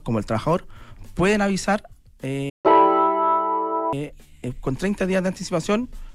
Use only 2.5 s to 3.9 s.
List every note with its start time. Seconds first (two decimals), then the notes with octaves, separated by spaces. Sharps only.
2.65 G3 E4 A4 B5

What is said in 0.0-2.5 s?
como el trabajador pueden avisar